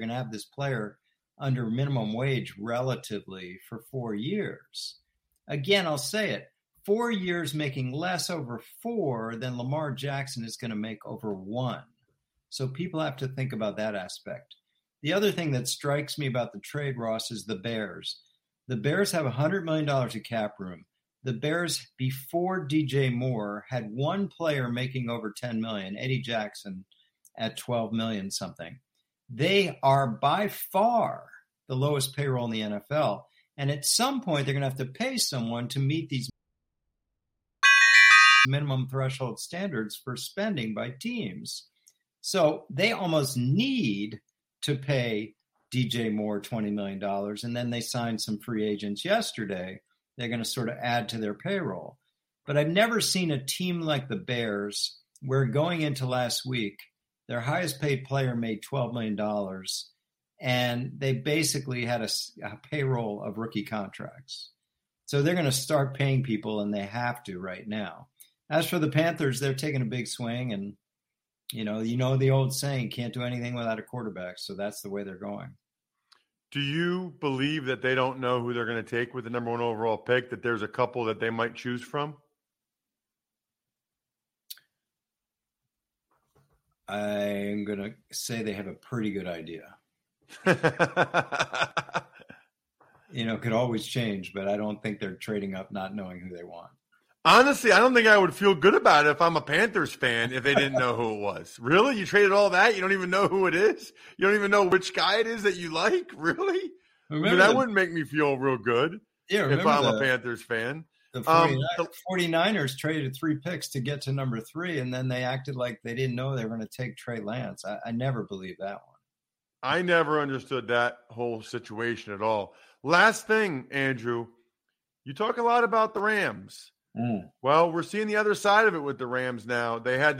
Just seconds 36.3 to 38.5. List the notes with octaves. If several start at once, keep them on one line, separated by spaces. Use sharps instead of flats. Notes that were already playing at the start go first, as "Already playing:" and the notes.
C#6 G6 G#6 B6 D#7 F#7
A#6 D#7
A6 B6 D7
D#6 G6 A#6 D#7
F7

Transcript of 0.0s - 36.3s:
going to have this player under minimum wage relatively for four years. Again, I'll say it four years making less over four than Lamar Jackson is going to make over one. So people have to think about that aspect. The other thing that strikes me about the trade, Ross, is the Bears. The Bears have $100 million of cap room. The Bears, before DJ Moore, had one player making over 10 million, Eddie Jackson at 12 million something. They are by far the lowest payroll in the NFL. And at some point, they're going to have to pay someone to meet these